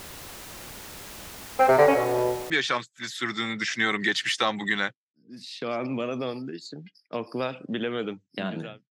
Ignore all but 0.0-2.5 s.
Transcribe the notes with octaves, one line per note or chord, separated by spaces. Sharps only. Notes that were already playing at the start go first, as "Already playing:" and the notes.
C4
C3
D3
C#4
B2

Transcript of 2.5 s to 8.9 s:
bir yaşam stili sürdüğünü düşünüyorum geçmişten bugüne. Şu an bana döndüğü için oklar bilemedim. Yani